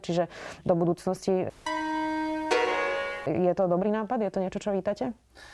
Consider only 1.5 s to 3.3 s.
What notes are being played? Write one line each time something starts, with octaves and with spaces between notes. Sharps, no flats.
D#4 B5
B2 F#4 A#4 B4
G#3 C#5